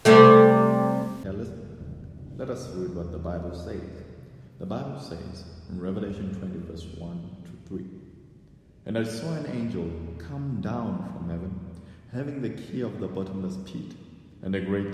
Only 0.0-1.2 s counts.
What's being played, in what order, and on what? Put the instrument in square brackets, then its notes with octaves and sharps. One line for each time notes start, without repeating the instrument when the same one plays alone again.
[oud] C3 G3 A3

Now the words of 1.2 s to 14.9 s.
tell us? Let us read what the Bible says. The Bible says in Revelation 20, verse 1 to 3 And I saw an angel come down from heaven, having the key of the bottomless pit and a great